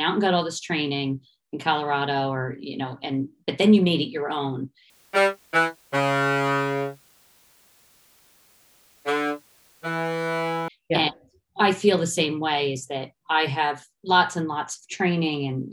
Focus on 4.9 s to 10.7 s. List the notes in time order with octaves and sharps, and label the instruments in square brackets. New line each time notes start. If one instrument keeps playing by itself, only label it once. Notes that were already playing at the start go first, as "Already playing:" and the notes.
[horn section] G3
E3
C#3
D3
E3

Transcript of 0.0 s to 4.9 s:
out and got all this training in Colorado or, you know, and, but then you made it your own.